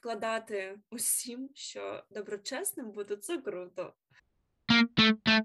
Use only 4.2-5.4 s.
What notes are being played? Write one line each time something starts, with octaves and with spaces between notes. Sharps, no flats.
A#3
A3
A3